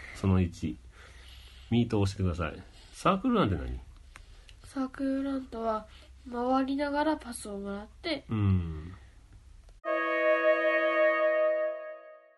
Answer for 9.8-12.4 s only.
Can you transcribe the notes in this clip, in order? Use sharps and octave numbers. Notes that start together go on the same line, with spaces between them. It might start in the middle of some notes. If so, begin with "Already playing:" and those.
E4 B4 C#5 D#5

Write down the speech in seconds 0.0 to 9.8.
その1。ミートを押してください。サークルランって何？サークルランとは、回りながらパスをもらって、うん。